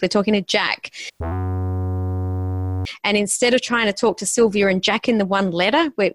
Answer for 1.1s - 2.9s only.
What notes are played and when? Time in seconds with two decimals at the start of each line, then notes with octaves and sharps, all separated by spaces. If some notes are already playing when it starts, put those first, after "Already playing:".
1.20 E2
1.32 F#2